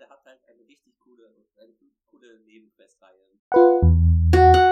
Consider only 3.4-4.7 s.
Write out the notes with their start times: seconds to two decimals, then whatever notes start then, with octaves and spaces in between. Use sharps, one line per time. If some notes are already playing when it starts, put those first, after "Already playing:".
3.52 F4 B4 F#5
3.83 E2
4.33 F#4
4.54 F#5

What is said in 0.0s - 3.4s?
der hat halt eine richtig coole, eine coole Nebenquestreihe und